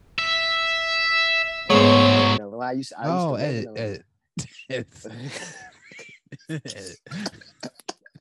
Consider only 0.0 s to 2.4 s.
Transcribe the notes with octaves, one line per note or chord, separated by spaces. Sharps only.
E5
G#2 F#3 G#3 A3 B3 C5 C#5